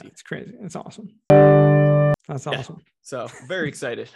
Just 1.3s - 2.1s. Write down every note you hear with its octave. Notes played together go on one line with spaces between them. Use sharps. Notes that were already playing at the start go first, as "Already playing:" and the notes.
Already playing: D3 G3 D5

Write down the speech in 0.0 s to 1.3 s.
yeah, it's crazy. It's awesome.